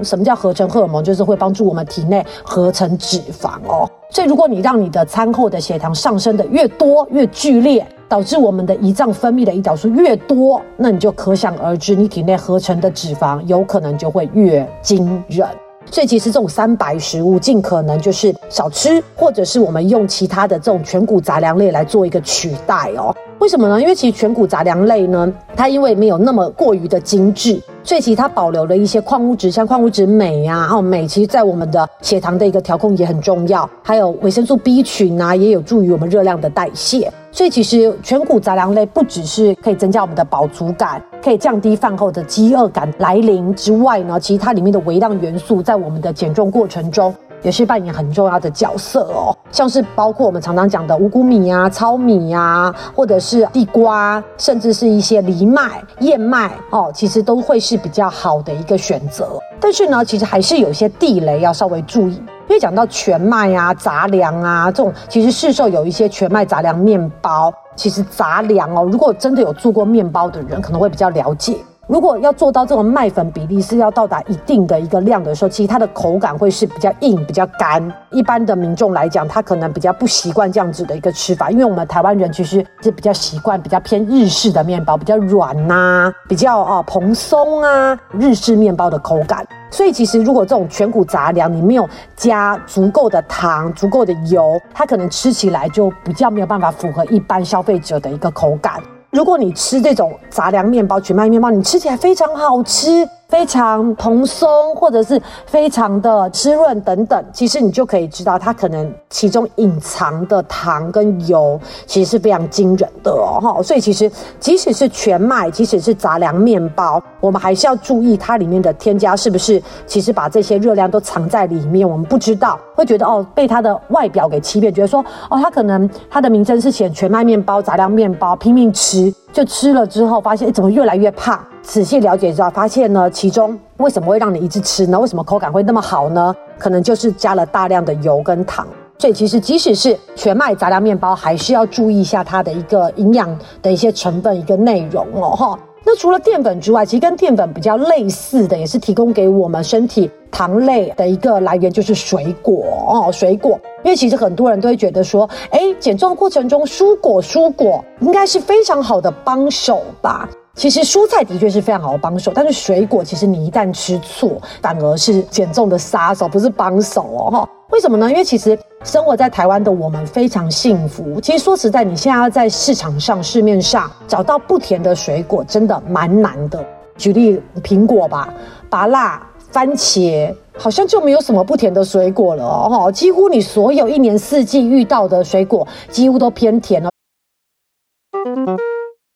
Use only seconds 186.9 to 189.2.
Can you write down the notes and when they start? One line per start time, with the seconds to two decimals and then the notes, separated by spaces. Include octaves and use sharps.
188.14 G4
188.25 B3
188.36 C4
188.46 F#3
188.57 A#4